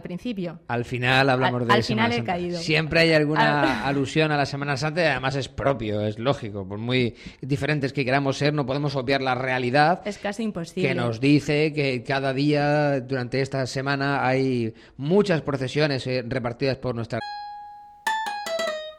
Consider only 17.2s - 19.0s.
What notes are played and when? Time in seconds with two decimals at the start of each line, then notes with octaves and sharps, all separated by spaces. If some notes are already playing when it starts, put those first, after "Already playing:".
Already playing: G#5
18.07 A5
18.26 G#5
18.46 E5
18.59 E5
18.67 D#5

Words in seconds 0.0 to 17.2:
principio. Al final hablamos Al- de al Semana final he Santa. caído. Siempre hay alguna Al- alusión a la Semana Santa y además es propio, es lógico. Por muy diferentes que queramos ser, no podemos obviar la realidad Es casi imposible. que nos dice que cada día durante esta semana hay muchas procesiones eh, repartidas por nuestra